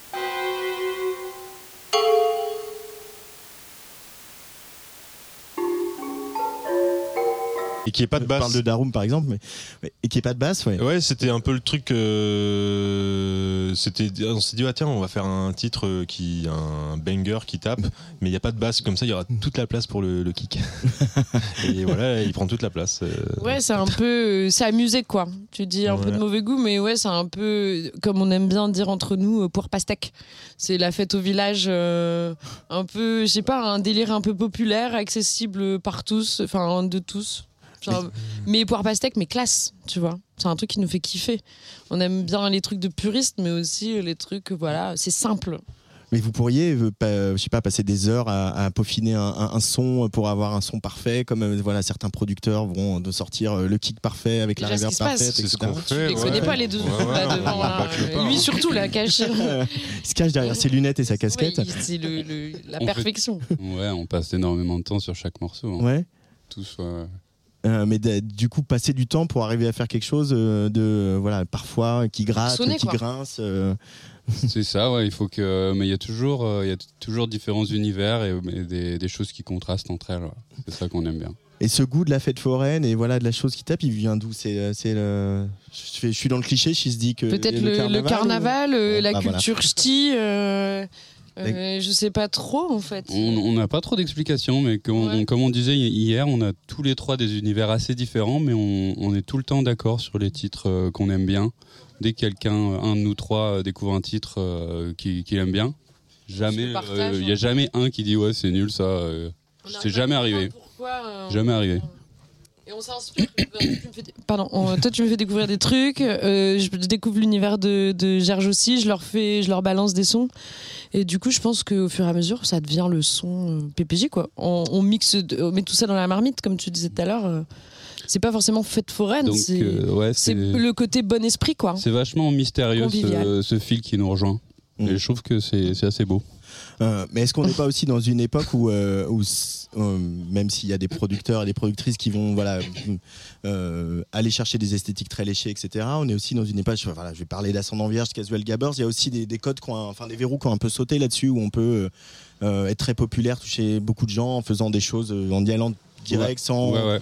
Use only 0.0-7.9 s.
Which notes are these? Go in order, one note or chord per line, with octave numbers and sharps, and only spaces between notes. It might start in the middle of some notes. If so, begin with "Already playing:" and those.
F#4 B4 C5 G5
G#4 A4 F5 G5 C#6
D#4 F4 G4
C#4 G#4
B4 A5
F4 C#5 D#5
F#4 A#4 G5
F#4 D5 E5 E6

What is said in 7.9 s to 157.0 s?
Et qui est pas de On basse. parle de Darum par exemple, mais, mais- et qui est pas de basse, ouais. Ouais, c'était un peu le truc. euh, c'était, on s'est dit, ah, tiens, on va faire un titre euh, qui, un banger qui tape, mais il n'y a pas de basse. Comme ça, il y aura toute la place pour le, le kick. Et voilà, il prend toute la place. euh. Ouais, c'est un peu, euh, c'est amusé quoi. Tu dis un peu de mauvais goût, mais ouais, c'est un peu comme on aime bien dire entre nous, pour pastèque. C'est la fête au village, euh, un peu, je sais pas, un délire un peu populaire, accessible par tous, enfin de tous. Genre, mais poire pastèque, mais classe, tu vois. C'est un truc qui nous fait kiffer. On aime bien les trucs de puristes, mais aussi les trucs, voilà, c'est simple. Mais vous pourriez, euh, pas- je sais pas, passer des heures à, à peaufiner un, un- un son pour avoir un son parfait, comme euh, voilà certains producteurs vont de sortir euh, le kick parfait avec la Déjà, reverb parfaite, C'est ce qu'on Tu fait. les ouais. connais pas les deux Ouais, ouais, là devant. va là. pas le pas, Lui hein. surtout, la cache. Il se cache derrière ses lunettes et sa casquette. C'est le, le- la On fait- perfection. Ouais, on passe énormément de temps sur chaque morceau. hein. Ouais. Tous, ouais. Euh, mais de- du coup, passer du temps pour arriver à faire quelque chose euh, de voilà parfois qui gratte, Sonner, qui quoi. grince. euh, C'est ça, ouais. Il faut que, mais il y a toujours, il y a toujours différents univers et, et des, des choses qui contrastent entre elles. ouais. C'est ça qu'on aime bien. Et ce goût de la fête foraine et voilà de la chose qui tape, il vient d'où? C'est c'est le. Je, fais- je suis dans le cliché, si je dis que Peut-être le, le carnaval, euh, la bah, voilà. culture ch'ti. euh, euh, je sais pas trop en fait. On n'a pas trop d'explications, mais comme, Ouais. on, comme on disait hi- hier, on a tous les trois des univers assez différents, mais on, on est tout le temps d'accord sur les titres euh, qu'on aime bien. Dès que quelqu'un, euh, un de nous trois, découvre un titre qu'il aime bien, jamais, il y a hein. jamais un qui dit ouais c'est nul ça. c'est jamais arrivé. Pourquoi, Jamais arrivé. Et on s'inspire. Dé- Pardon, on- toi tu me fais découvrir des trucs, euh, je découvre l'univers de, de Gerge aussi, je leur fais, je leur balance des sons, et du coup je pense qu'au fur et à mesure ça devient le son euh, PPJ quoi. On, on mixe, on met tout ça dans la marmite comme tu disais tout à l'heure. euh, c'est pas forcément fête foraine, c'est euh, ouais, le côté bon esprit quoi. c'est vachement mystérieux ce, ce fil qui nous rejoint. Mm. Et je trouve que c'est assez beau. Euh, mais est-ce qu'on n'est pas aussi dans une époque où, euh, euh, même s'il y a des producteurs et des productrices qui vont voilà aller chercher des esthétiques très léchées, etc. On est aussi dans une époque. Voilà, je vais parler d'ascendant vierge, casual gabbers. Il y a aussi des, des codes, un- enfin des verrous qui ont un peu sauté là-dessus, où on peut être très populaire, toucher beaucoup de gens en faisant des choses, en y allant direct, sans